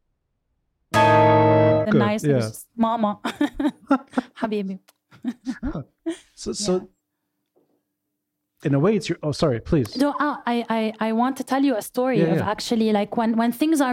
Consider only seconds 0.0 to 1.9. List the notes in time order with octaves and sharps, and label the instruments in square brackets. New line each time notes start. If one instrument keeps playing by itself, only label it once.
[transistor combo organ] A2 E5 [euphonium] D#3 [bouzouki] D#4 C#5 A5